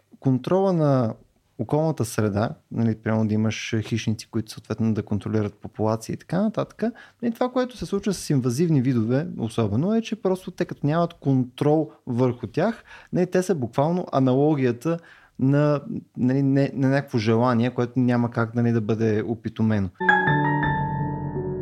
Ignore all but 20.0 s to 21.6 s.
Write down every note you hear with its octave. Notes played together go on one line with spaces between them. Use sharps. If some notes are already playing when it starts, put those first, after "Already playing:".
Already playing: F#3 A5 A6
G#5 G#6
D3 A5 A6
A#5 A#6
F#1 A5 A6
D3
F#3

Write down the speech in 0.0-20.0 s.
контрола на околната среда, нали, прямо да имаш хищници, които съответно да контролират популации и така нататък. Нали, това, което се случва с инвазивни видове, особено е, че просто те като нямат контрол върху тях, нали, те са буквално аналогията на, нали, не, на някакво желание, което няма как нали, да бъде опитомено.